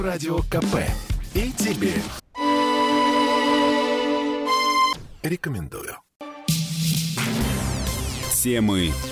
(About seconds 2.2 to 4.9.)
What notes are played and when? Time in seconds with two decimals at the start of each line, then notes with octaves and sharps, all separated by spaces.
2.40 B3 D4 A4 B5
4.48 C6